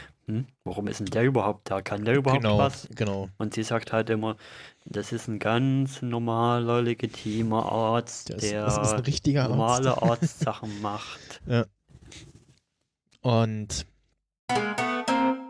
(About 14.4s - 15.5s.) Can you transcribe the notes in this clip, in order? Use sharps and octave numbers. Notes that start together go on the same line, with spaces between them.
B3
G#3 A#3
A3 B3
A#3 C4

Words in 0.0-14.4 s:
hm, warum ist denn der überhaupt da? Kann der überhaupt genau, was? Genau. Und sie sagt halt immer, das ist ein ganz normaler, legitimer Arzt, das, der das normale Arzt. Arztsachen macht. Ja. Und